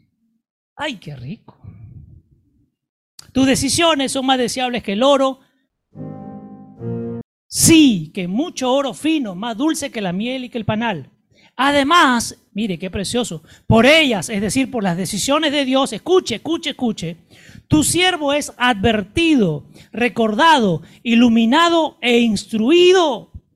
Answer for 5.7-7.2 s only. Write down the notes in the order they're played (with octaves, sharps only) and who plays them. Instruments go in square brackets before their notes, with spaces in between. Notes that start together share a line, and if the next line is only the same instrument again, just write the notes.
[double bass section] G#2 D#3 G3 C4
A#2 F3 A#3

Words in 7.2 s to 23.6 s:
Sí, que mucho oro fino, más dulce que la miel y que el panal. Además, mire qué precioso, por ellas, es decir, por las decisiones de Dios, escuche, escuche, escuche, tu siervo es advertido, recordado, iluminado e instruido